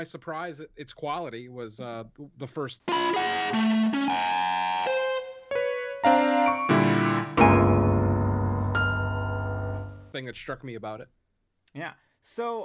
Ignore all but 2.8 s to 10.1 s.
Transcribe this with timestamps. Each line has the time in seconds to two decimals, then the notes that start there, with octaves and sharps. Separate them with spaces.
2.89 F4 B5
3.14 G#4 F#5
3.53 A3
3.94 C#4
4.08 F#5 G#5
4.87 C5
5.51 B4 C#5
6.04 C4 D4 F5 A#5
6.46 C#6 D7
6.69 A#2 D3 G3 E4
7.37 G1 C#2 F#2 G#3 A#3 F4 G#5
8.75 F6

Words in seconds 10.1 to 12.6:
thing that struck me about it. Yeah. So